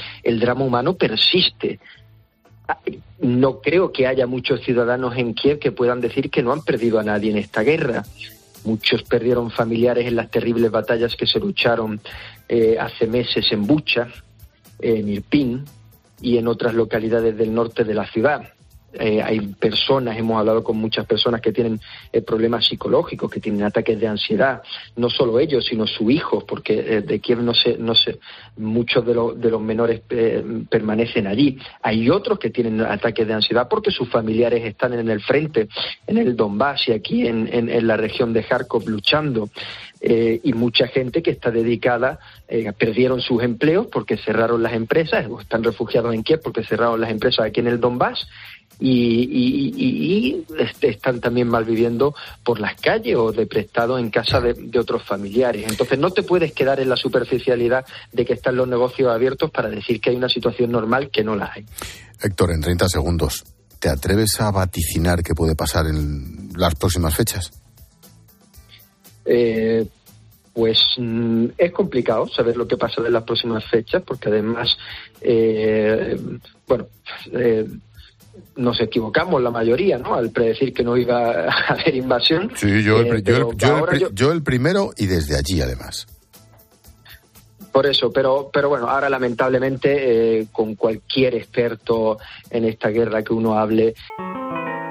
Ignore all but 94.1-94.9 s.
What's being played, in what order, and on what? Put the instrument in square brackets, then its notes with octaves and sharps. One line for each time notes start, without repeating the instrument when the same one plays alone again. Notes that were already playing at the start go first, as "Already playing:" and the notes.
Already playing: [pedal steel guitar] A4
F#3
C4
E3 B4
C#4 A#4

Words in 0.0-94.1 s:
el drama humano persiste. No creo que haya muchos ciudadanos en Kiev que puedan decir que no han perdido a nadie en esta guerra. Muchos perdieron familiares en las terribles batallas que se lucharon eh, hace meses en Bucha, en Irpin y en otras localidades del norte de la ciudad. Eh, hay personas, hemos hablado con muchas personas que tienen eh, problemas psicológicos, que tienen ataques de ansiedad, no solo ellos, sino sus hijos, porque eh, de Kiev no sé, no sé, muchos de, los menores permanecen allí. Hay otros que tienen ataques de ansiedad porque sus familiares están en el frente, en el Donbass y aquí en, en, la región de Kharkov luchando. y mucha gente que está dedicada, perdieron sus empleos porque cerraron las empresas, o están refugiados en Kiev porque cerraron las empresas aquí en el Donbass y, están también malviviendo por las calles o de prestado en casa de, otros familiares. Entonces no te puedes quedar en la superficialidad de que están los negocios abiertos para decir que hay una situación normal que no la hay. Héctor, en 30 segundos, ¿te atreves a vaticinar qué puede pasar en las próximas fechas? Eh, pues mm, es complicado saber lo que pasa en las próximas fechas, porque además, eh, bueno, eh, nos equivocamos la mayoría, ¿no? Al predecir que no iba a haber invasión. Sí, yo, el, eh, yo, el, primero y desde allí además. Por eso, pero, pero bueno, ahora lamentablemente eh, con cualquier experto en esta guerra que uno hable,